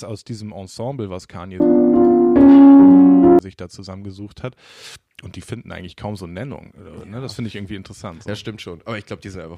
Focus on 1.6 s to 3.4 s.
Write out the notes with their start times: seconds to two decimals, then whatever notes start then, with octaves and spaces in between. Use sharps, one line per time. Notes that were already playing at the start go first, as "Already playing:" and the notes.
Already playing: F3 B3 D4
1.93 F4
2.36 C#4
2.79 F#3
3.23 F4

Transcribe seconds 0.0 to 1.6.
aus diesem Ensemble, was Kanye